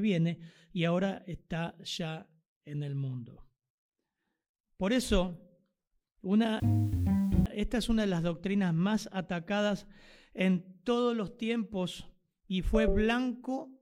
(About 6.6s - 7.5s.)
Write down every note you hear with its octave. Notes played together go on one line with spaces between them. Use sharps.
G#2 A#3
F2
G3
F#1 E2 F#3